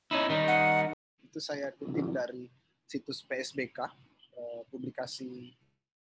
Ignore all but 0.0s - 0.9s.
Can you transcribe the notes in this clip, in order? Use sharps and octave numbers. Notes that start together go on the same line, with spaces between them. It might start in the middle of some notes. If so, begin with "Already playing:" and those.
C#4 D#4 E4
D#3 G3 D#4
F#5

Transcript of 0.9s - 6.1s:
Itu saya kutip dari situs PSBK, uh, eh, publikasi